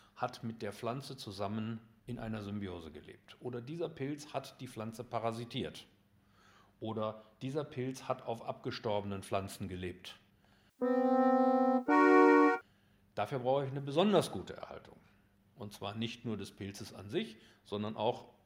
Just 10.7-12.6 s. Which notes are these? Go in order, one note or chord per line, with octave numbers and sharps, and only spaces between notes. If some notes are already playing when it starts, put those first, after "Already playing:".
B3 C4
D4 F#4 A#4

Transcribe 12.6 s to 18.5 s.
Dafür brauche ich eine besonders gute Erhaltung. Und zwar nicht nur des Pilzes an sich, sondern auch